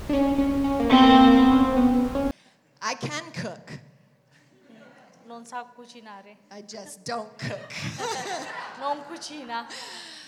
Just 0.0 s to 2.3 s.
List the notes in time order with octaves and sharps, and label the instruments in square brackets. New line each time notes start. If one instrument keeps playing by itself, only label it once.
[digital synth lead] D4
C#4
C#4
C#4
A#3
[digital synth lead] B3 [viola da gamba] C4
[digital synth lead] A#3
A#3
A#3
B3
C#4
C4
B3
C#4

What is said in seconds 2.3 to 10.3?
I can cook, non sa cucinare. I just don't cook. Non cucina.